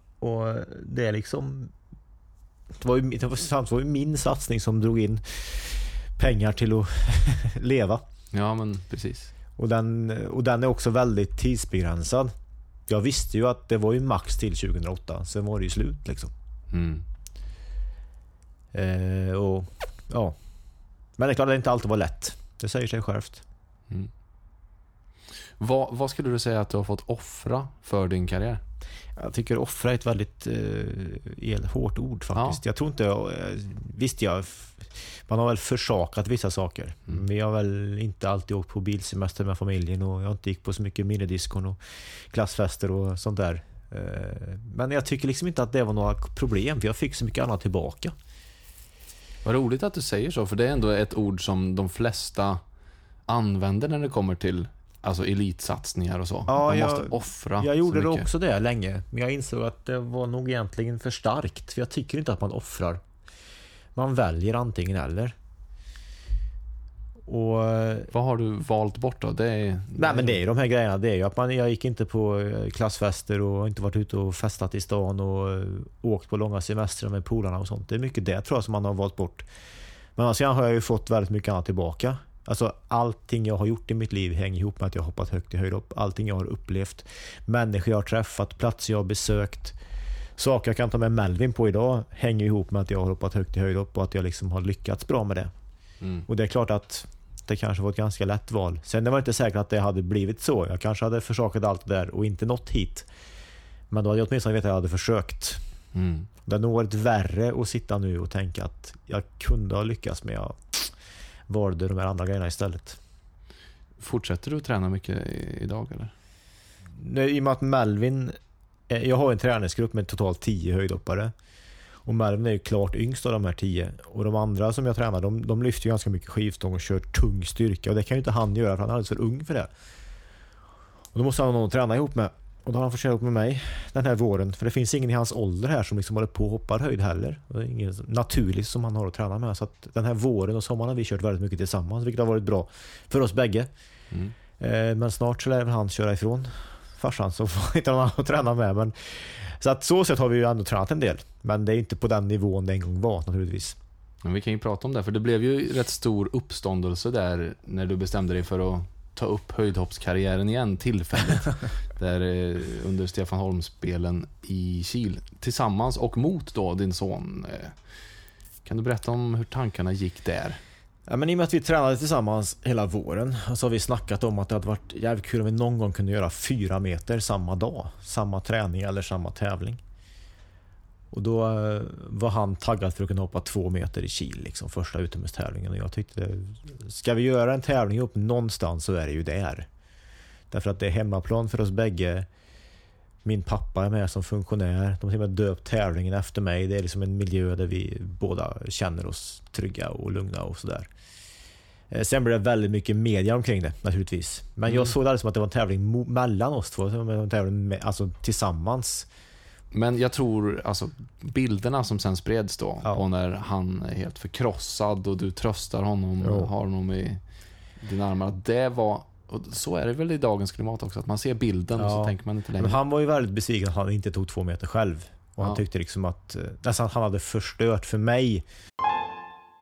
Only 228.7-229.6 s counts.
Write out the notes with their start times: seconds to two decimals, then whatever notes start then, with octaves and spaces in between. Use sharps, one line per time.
228.79 C6
228.84 G#5
228.89 A5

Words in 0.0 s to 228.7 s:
Och det är liksom... Det var ju, det var, ju min satsning som drog in pengar till att leva. Ja, men precis. Och den, och den är också väldigt tidsbegränsad. Jag visste ju att det var ju max till 2008. Sen var det ju slut liksom. Mm. Eh, och ja. Men det är klart att det inte alltid var lätt. Det säger sig självt. Mm. Vad, vad skulle du säga att du har fått offra för din karriär? Jag tycker offra är ett väldigt eh, el- hårt ord faktiskt. Jag tror inte... Jag, eh, visst, jag, man har väl försakat vissa saker. Mm. Jag har väl inte alltid åkt på bilsemester med familjen och jag har inte gick på så mycket minidiskon och klassfester och sånt där. Eh, men jag tycker liksom inte att det var några problem för jag fick så mycket annat tillbaka. Vad roligt att du säger så, för det är ändå ett ord som de flesta använder när det kommer till alltså elitsatsningar och så. Ja, Man jag- måste offra Jag gjorde det också det länge, men jag insåg att det var nog egentligen för starkt. För jag tycker inte att man offrar. Man väljer antingen eller. Och... eh, Vad har du valt bort då? Det är, Nej men det är ju de här grejerna. Det är ju att man, jag gick inte på eh, klassfester och inte varit ute och festat i stan och eh, åkt på långa semestrar med polarna och sånt. Det är mycket det tror jag som man har valt bort. Men sen har jag ju fått väldigt mycket annat tillbaka. Alltså allting jag har gjort i mitt liv hänger ihop med att jag hoppat högt i höjdhopp. Allting jag har upplevt, människor jag har träffat, platser jag har besökt. Saker jag kan ta med Melvin på idag hänger ihop med att jag har hoppat högt i höjdhopp och att jag liksom har lyckats bra med det. Mm. Och det är klart att det kanske var ett ganska lätt val. Sen det var inte säkert att det hade blivit så. Jag kanske hade försakat allt det där och inte nått hit. Men då hade jag åtminstone vetat att jag hade försökt. Mm. Det hade nog varit värre att sitta nu och tänka att jag kunde ha lyckats men jag valde de här andra grejerna istället. Fortsätter du att träna mycket idag eller? Nu, I och med att Melvin... Jag har en träningsgrupp med totalt 10 höjdhoppare. Och Melvin är ju klart yngst av de här 10. Och de andra som jag tränar, de, de lyfter ju ganska mycket skivstång och kör tung styrka. Och det kan ju inte han göra för han är alldeles för ung för det. Och då måste han ha någon att träna ihop med. Och då har han fått köra ihop med mig den här våren. För det finns ingen i hans ålder här som liksom håller på och hoppar höjd heller. Det är ingen naturligt som han har att träna med. Så att den här våren och sommaren har vi kört väldigt mycket tillsammans. Vilket har varit bra för oss bägge. Mm. Eh, Men snart så lär väl han köra ifrån farsan så får inte någon annan att träna med. Men, så att så sätt har vi ju ändå tränat en del. Men det är inte på den nivån det en gång var naturligtvis. Men vi kan ju prata om det, för det blev ju rätt stor uppståndelse där när du bestämde dig för att ta upp höjdhoppskarriären igen tillfälligt. där eh, under Stefan Holm-spelen i Kil. Tillsammans och mot då din son. Eh, Kan du berätta om hur tankarna gick där? Ja, men I och med att vi tränade tillsammans hela våren så har vi snackat om att det hade varit jävligt kul om vi någon gång kunde göra fyra meter samma dag. Samma träning eller samma tävling. Och då eh, var han taggad för att kunna hoppa två meter i Kil, liksom första utomhustävlingen. Och jag tyckte, ska vi göra en tävling upp någonstans så är det ju där. Därför att det är hemmaplan för oss bägge. Min pappa är med som funktionär. De har till och med döpt tävlingen efter mig. Det är liksom en miljö där vi båda känner oss trygga och lugna och sådär. Eh, Sen blev det väldigt mycket media omkring det naturligtvis. Men Mm. jag såg det som att det var en tävling mellan oss två. En tävling med, alltså tillsammans. Men jag tror, alltså bilderna som sen spreds då, Ja. på när han är helt förkrossad och du tröstar honom Jo. och har honom i dina armar. att Det var, och så är det väl i dagens klimat också, att man ser bilden och så Ja. tänker man inte längre. Men han var ju väldigt besviken att han inte tog två meter själv. Och han Ja. tyckte liksom att eh, nästan han hade förstört för mig